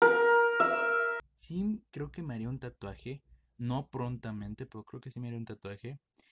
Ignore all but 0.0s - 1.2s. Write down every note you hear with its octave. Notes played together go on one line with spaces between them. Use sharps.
A#4
E5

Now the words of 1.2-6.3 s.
Sí, creo que me haría un tatuaje. No prontamente, pero creo que sí me haría un tatuaje.